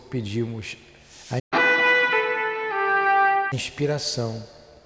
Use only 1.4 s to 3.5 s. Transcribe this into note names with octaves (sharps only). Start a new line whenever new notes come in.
B4
A4
G4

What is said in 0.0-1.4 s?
pedimos a